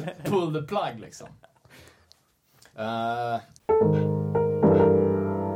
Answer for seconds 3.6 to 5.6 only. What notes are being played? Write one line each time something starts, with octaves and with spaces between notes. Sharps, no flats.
A4
G#2 D#3 A#4
A#4
G2 E3 A#4
A4
A#4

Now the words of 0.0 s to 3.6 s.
pulled the plug liksom. Eh,